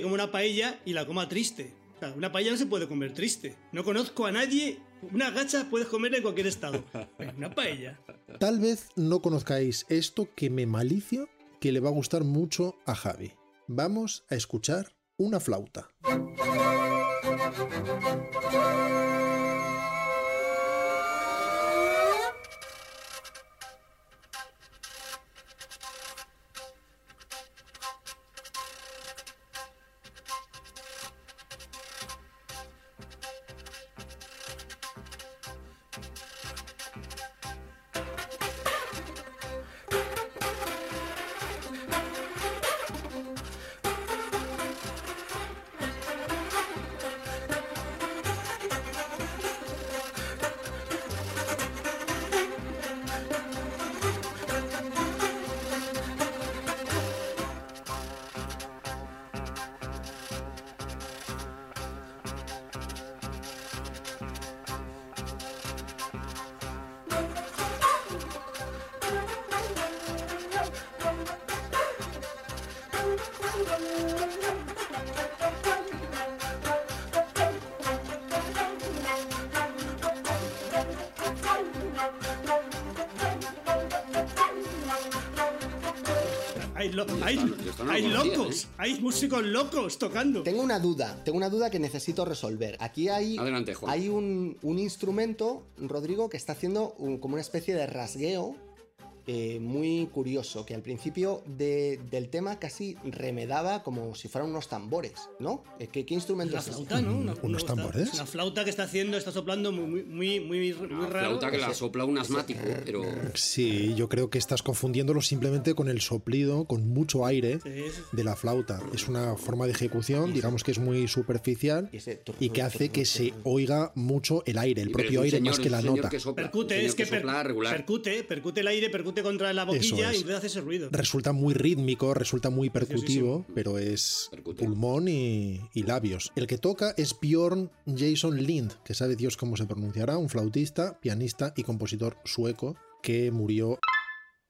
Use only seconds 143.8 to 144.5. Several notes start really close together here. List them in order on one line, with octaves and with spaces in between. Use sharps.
E6 C6 A6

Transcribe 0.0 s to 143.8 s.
coma una paella y la coma triste. O sea, una paella no se puede comer triste. No conozco a nadie. Una gacha puedes comer en cualquier estado. Pero una paella. Tal vez no conozcáis esto que me malicio que le va a gustar mucho a Javi. Vamos a escuchar una flauta. Hay músicos locos tocando. Tengo una duda, tengo una duda que necesito resolver. Aquí hay, Adelante, Juan. hay un, un instrumento, Rodrigo, que está haciendo un- como una especie de rasgueo eh, muy curioso, que al principio de- del tema casi remedaba como si fueran unos tambores, ¿no? Eh, ¿Qué, qué instrumento Una es ese? flauta, ¿no? Una, ¿Unos una- tambores? Una flauta que está haciendo, está soplando muy, muy, muy, muy, muy Una raro. flauta que la sopla un asmático, pero. Sí, yo creo que estás confundiéndolo simplemente con el soplido, con mucho aire Sí, de la flauta. Es una forma de ejecución, digamos que es muy superficial Y que hace que se oiga mucho el aire, el propio aire señor- más que la nota. que sopla, un Percute, es que, per- sopla regular. percute, percute el aire, percute contra la boquilla es. y entonces hace ese ruido. Resulta muy rítmico, resulta muy percutivo, pero es pulmón y, y labios. El que toca es Bjorn Jason Lind, que sabe Dios cómo se pronunciará, un flautista, pianista y compositor sueco que murió